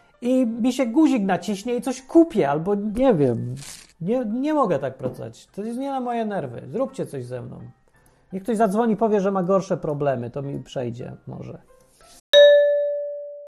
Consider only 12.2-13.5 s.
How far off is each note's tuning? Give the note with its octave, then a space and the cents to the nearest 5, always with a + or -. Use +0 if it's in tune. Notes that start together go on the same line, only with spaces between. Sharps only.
D5 -20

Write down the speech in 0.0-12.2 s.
i mi się guzik naciśnie i coś kupię, albo nie wiem. Nie, nie mogę tak pracować. To jest nie na moje nerwy. Zróbcie coś ze mną. Niech ktoś zadzwoni, powie, że ma gorsze problemy, to mi przejdzie może.